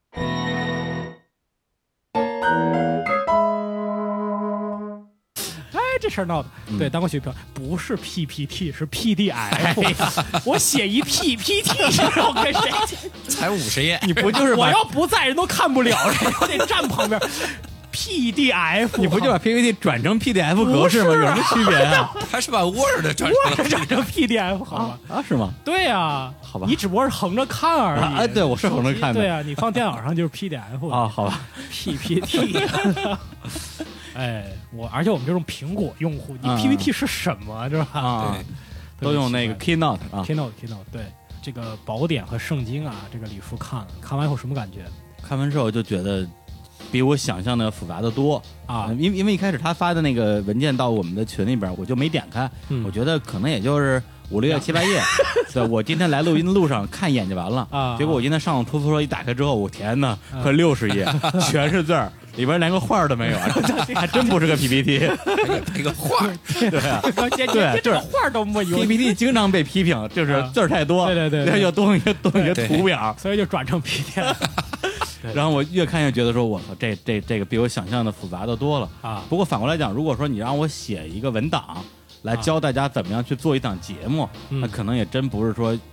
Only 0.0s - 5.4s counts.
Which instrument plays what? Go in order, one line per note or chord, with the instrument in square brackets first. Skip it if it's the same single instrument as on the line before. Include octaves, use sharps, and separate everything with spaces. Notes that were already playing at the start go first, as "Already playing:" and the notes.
[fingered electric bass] E2 B2 [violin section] A3 B3 A#6
[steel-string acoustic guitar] A#3 C#5 [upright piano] A5
[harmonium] E2 [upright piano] A#5 F#6 G6
[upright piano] F5
[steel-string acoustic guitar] G#3 C#5 [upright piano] D#6 E6 C7
[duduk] G#3 [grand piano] E5 B5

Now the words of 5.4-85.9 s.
哎，这事儿闹的。嗯对，单口喜剧表不是 PPT，是 PDF。我写一 PPT，让我跟谁去？才五十页，你不就是我要不在，人都看不了， 人我得站旁边。PDF，你不就把 PPT 转成 PDF 格式吗？有什么区别啊？还是把 Word 转我成转成 PDF 好吗？啊，是吗？对呀，好吧你只不过是横着看而已。啊，对，我是横着看的。对啊，你放电脑上就是 PDF 啊，好吧，PPT。哎，我而且我们这种苹果用户，你嗯 PPT 是什么，是吧？啊，对都用那个 Keynote 啊。Keynote Keynote，对 这个宝典和圣经啊，这个李叔看了，看完以后什么感觉看完之后就觉得比我想象的复杂的多。啊。嗯？因为因为一开始他发的那个文件到我们的群里边，我就没点开，嗯。我觉得可能也就是五六页七八页。对，我今天来录音的路上看一眼就完了。啊。结果我今天上出租车一打开之后，我天哪，啊。快六十页，全是字儿，里边连个画都没有，还真不是个 PPT。还给配个画。对啊。这对就是画都没有，，PPT 经常被批评，就是啊。字儿太多，对对对对。要动一个动一个图表。所以就转成 PDF 然后我越看越觉得说，我操，这这这个比我想象的复杂的多了。啊不过反过来讲，如果说你让我写一个文档来教大家怎么样去做一档节目，嗯那可能也真不是说